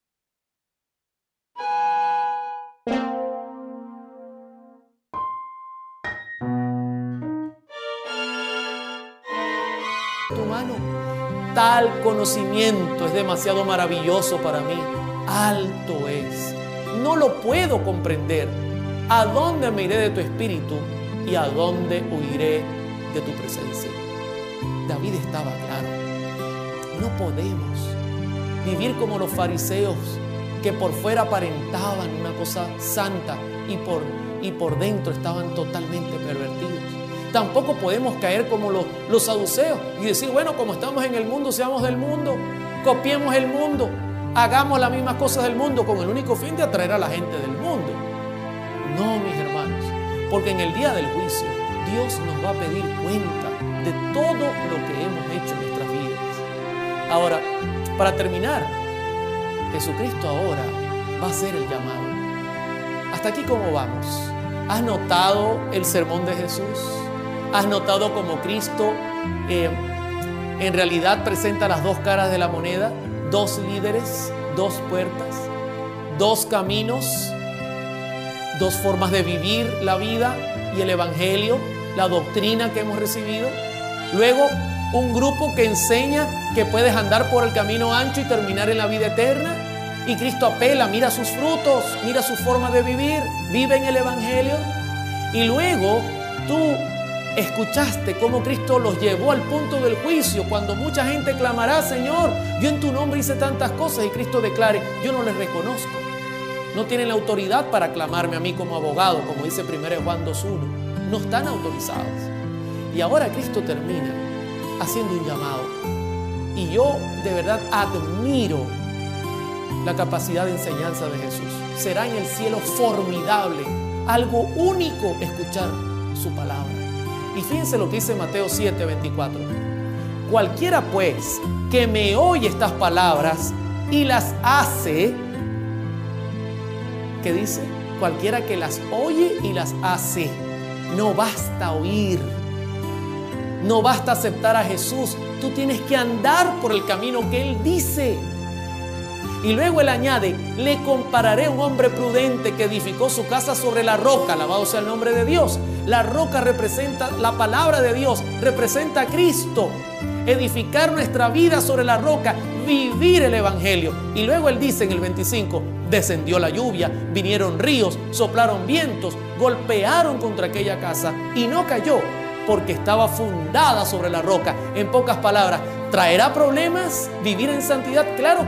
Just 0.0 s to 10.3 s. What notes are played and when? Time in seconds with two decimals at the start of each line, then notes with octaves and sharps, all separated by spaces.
1.56 B4 G#5
2.87 A#3 C4
5.14 C6
6.04 A#6
6.41 B2
7.22 D#4
7.70 A#4 D5
8.07 B3 A4 D5 F6 G#6
9.26 A3 D#4 A#4 B4 C6 A#6
9.79 C6 C#6 D#6 F#6 B6